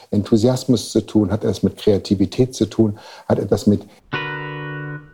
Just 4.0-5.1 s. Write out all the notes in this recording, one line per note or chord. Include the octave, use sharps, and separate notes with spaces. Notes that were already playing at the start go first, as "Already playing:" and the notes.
D3 F#4 A#4 B4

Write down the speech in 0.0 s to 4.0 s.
Enthusiasmus zu tun, hat etwas mit Kreativität zu tun, hat etwas mit